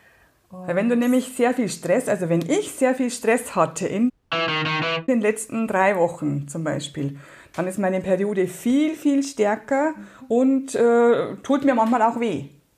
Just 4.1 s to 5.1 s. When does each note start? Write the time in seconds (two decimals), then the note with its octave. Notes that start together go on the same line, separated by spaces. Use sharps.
4.33 E3
4.48 D#3
4.66 D#3
4.83 E3